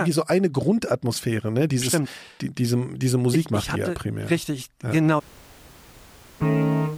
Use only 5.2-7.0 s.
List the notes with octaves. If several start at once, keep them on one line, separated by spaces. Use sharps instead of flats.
D#3 A3 C#4 A4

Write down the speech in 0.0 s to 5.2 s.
irgendwie so eine Grundatmosphäre, ne? Dieses, Stimmt. die, diese, diese Musik ich, macht ich die hatte, ja primär. Richtig, genau.